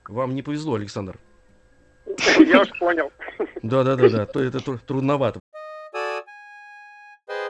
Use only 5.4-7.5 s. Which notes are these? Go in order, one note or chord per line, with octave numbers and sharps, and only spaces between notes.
D#5
F#4 A4 D5 G#5 D#6 E6
G#5
G#4 B4 C5 D#5 G5 C6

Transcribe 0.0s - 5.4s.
Вам не повезло, Александр. Я уж понял. Да, да, да, да. То это тру- трудновато.